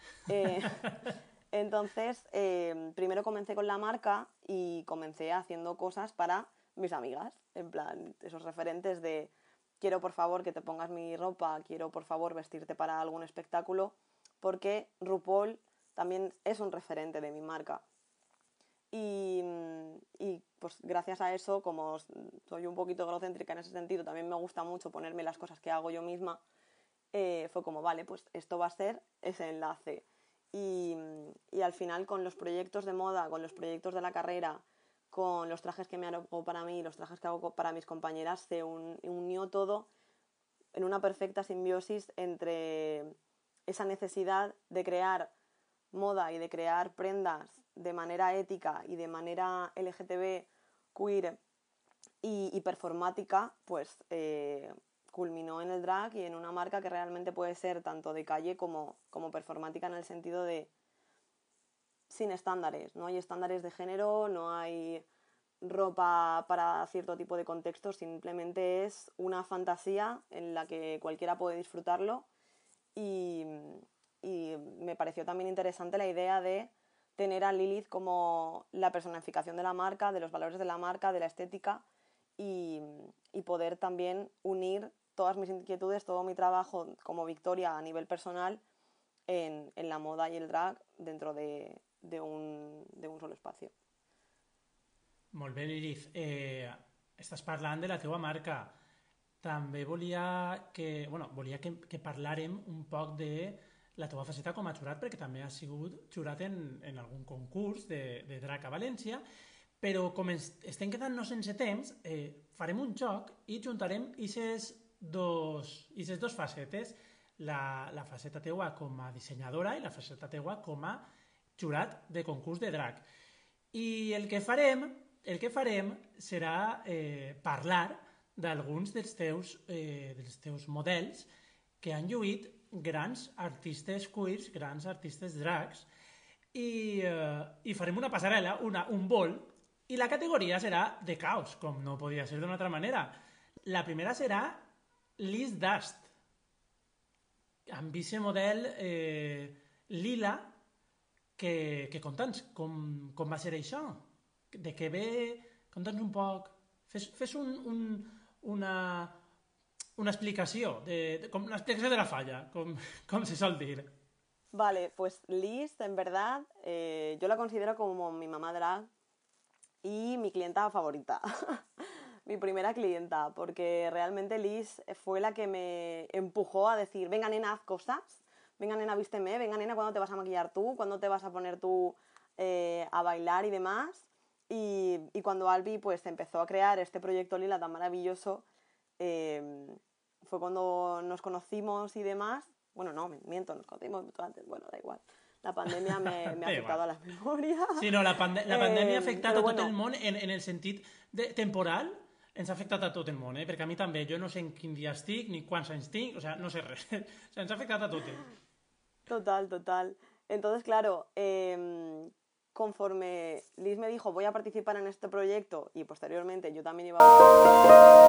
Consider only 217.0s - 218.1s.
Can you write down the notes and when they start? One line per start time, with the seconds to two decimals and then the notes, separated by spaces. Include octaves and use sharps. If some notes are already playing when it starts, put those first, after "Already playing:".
Already playing: A#3 D#4 A#4
217.20 C5
217.45 F5
217.64 C5
217.69 D#5